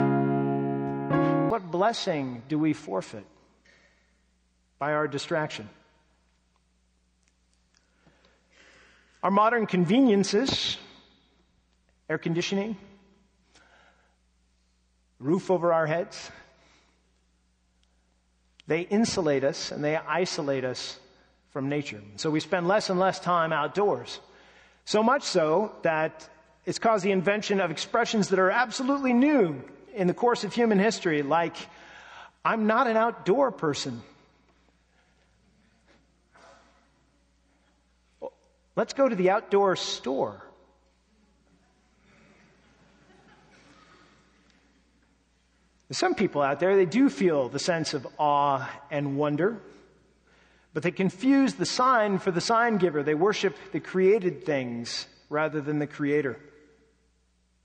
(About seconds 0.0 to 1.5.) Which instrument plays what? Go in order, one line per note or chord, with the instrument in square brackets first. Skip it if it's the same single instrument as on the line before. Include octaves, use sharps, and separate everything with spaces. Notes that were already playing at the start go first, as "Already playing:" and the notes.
Already playing: [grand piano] C#3 G#3 F4
D#3 C#4 F4 C#5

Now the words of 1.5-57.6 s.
What blessing do we forfeit by our distraction? Our modern conveniences, air conditioning, roof over our heads, they insulate us and they isolate us from nature. So we spend less and less time outdoors. So much so that it's caused the invention of expressions that are absolutely new in the course of human history, like, I'm not an outdoor person. Let's go to the outdoor store. Some people out there, they do feel the sense of awe and wonder, but they confuse the sign for the sign giver. They worship the created things rather than the creator.